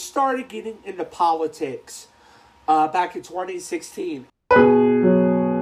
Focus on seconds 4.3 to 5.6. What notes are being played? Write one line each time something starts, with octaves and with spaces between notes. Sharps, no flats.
B4
B2 G#4
F#3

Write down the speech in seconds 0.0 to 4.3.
started getting into politics uh, back in 2016,